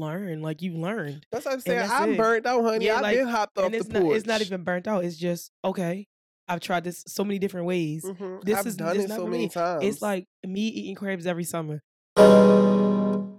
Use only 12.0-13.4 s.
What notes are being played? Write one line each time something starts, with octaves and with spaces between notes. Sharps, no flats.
E2 B2 G3 G#3 C#4 D#4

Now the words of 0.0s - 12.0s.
learn. Like you learned, That's what I'm saying. I'm it. burnt out, honey. Yeah, I've like- been hopped off and the it's porch. not. It's not even burnt out. It's just okay. I've tried this so many different ways. Mhm. This I've is- done this it not so many me. times. It's like me eating crabs every summer.